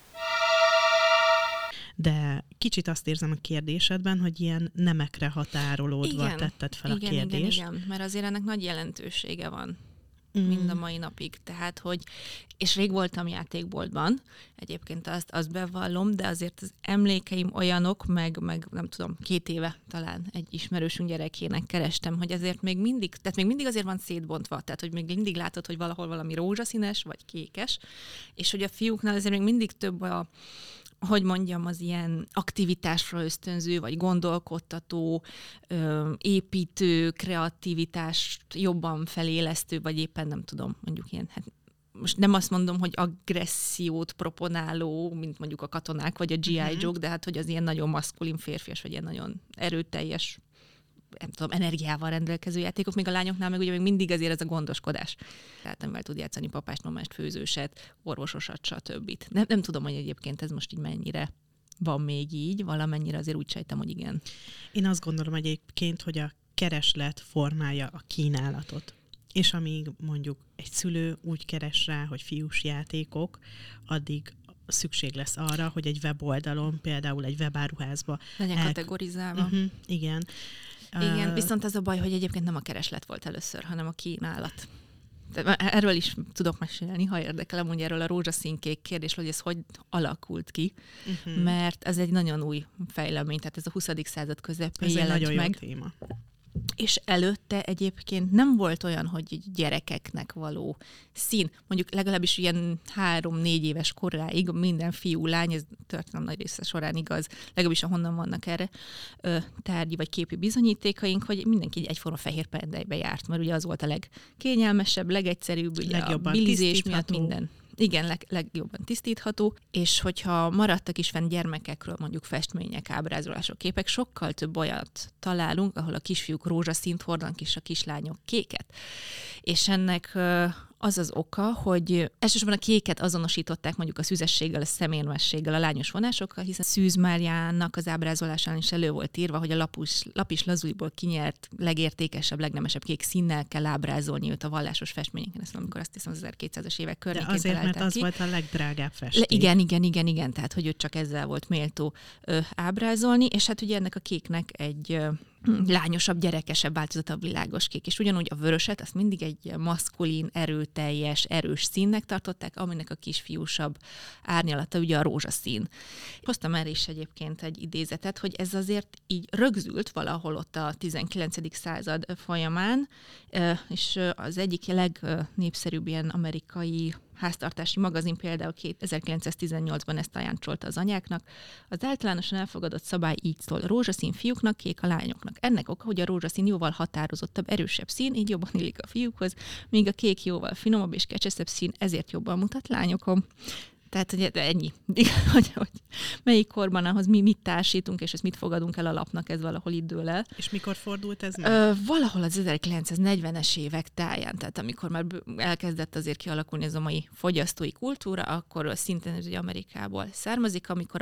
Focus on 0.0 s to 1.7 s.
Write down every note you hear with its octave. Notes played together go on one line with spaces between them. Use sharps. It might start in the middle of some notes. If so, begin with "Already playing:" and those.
E5 A#5 D6 F6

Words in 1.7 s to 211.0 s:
De kicsit azt érzem a kérdésedben, hogy ilyen nemekre határolódva igen, tetted fel igen, a kérdést. Igen, igen, mert azért ennek nagy jelentősége van mm. mind a mai napig. Tehát, hogy, és rég voltam játékboltban, egyébként azt, azt bevallom, de azért az emlékeim olyanok, meg, meg nem tudom, két éve talán egy ismerősünk gyerekének kerestem, hogy azért még mindig, tehát még mindig azért van szétbontva, tehát hogy még mindig látod, hogy valahol valami rózsaszínes, vagy kékes, és hogy a fiúknál azért még mindig több a, hogy mondjam, az ilyen aktivitásra ösztönző, vagy gondolkodtató, építő, kreativitást jobban felélesztő, vagy éppen nem tudom, mondjuk ilyen hát most nem azt mondom, hogy agressziót proponáló, mint mondjuk a katonák, vagy a G.I. Uh-huh. Joke, de hát, hogy az ilyen nagyon maszkulin férfias, vagy ilyen nagyon erőteljes nem tudom, energiával rendelkező játékok, még a lányoknál meg ugye még mindig azért ez a gondoskodás. Tehát amivel tud játszani papásnomást, főzőset, orvososat, stb. Nem, nem tudom, hogy egyébként ez most így mennyire van még így, valamennyire azért úgy sejtem, hogy igen. Én azt gondolom egyébként, hogy a kereslet formálja a kínálatot. És amíg mondjuk egy szülő úgy keres rá, hogy fiús játékok, addig szükség lesz arra, hogy egy weboldalon, például egy webáruházba legyen el... kategorizálva. Uh-huh, igen. Igen, viszont az a baj, hogy egyébként nem a kereslet volt először, hanem a kínálat. Erről is tudok mesélni, ha érdekel, mondja erről a rózsaszínkék kérdés, hogy ez hogy alakult ki, uh-huh. mert ez egy nagyon új fejlemény, tehát ez a 20. század közepén jelent egy nagyon meg. Jó téma és előtte egyébként nem volt olyan, hogy gyerekeknek való szín. Mondjuk legalábbis ilyen három-négy éves koráig minden fiú, lány, ez történelem nagy része során igaz, legalábbis ahonnan vannak erre ö, tárgyi vagy képi bizonyítékaink, hogy mindenki egyforma fehér pendelybe járt, mert ugye az volt a legkényelmesebb, legegyszerűbb, ugye Legjobban a bilizés miatt minden igen, leg, legjobban tisztítható, és hogyha maradtak is fenn gyermekekről mondjuk festmények, ábrázolások, képek, sokkal több olyat találunk, ahol a kisfiúk rózsaszínt hordanak, és a kislányok kéket. És ennek az az oka, hogy elsősorban a kéket azonosították mondjuk a szüzességgel, a szemérmességgel, a lányos vonásokkal, hiszen Szűz Máriának az ábrázolásán is elő volt írva, hogy a lapus, lapis lazújból kinyert legértékesebb, legnemesebb kék színnel kell ábrázolni őt a vallásos festményeken. Ezt amikor azt hiszem az 1200-as évek környékén De azért, mert az ki. volt a legdrágább festék. Le, igen, igen, igen, igen, tehát hogy őt csak ezzel volt méltó ö, ábrázolni, és hát ugye ennek a kéknek egy ö, lányosabb, gyerekesebb változata a világos kék. És ugyanúgy a vöröset, azt mindig egy maszkulin, erőteljes, erős színnek tartották, aminek a kisfiúsabb árnyalata ugye a rózsaszín. Hoztam erre is egyébként egy idézetet, hogy ez azért így rögzült valahol ott a 19. század folyamán, és az egyik legnépszerűbb ilyen amerikai háztartási magazin például 1918-ban ezt ajánlcsolta az anyáknak. Az általánosan elfogadott szabály így szól, rózsaszín fiúknak, kék a lányoknak. Ennek oka, hogy a rózsaszín jóval határozottabb, erősebb szín, így jobban illik a fiúkhoz, míg a kék jóval finomabb és kecseszebb szín, ezért jobban mutat lányokon. Tehát, hogy ennyi. hogy, hogy melyik korban ahhoz mi mit társítunk, és ezt mit fogadunk el a lapnak, ez valahol itt dől el. És mikor fordult ez meg? Ö, valahol az 1940-es évek táján, tehát amikor már elkezdett azért kialakulni ez a mai fogyasztói kultúra, akkor szintén ez ugye Amerikából származik, amikor